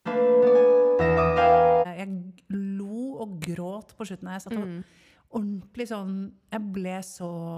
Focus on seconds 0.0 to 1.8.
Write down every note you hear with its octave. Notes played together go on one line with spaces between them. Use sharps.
A3 A#3 D4 B4
B3 D5
G#5
E2 E5 A#6 E7
E5 D6 D#6
A#4 B4 D5 F5 G5 G#5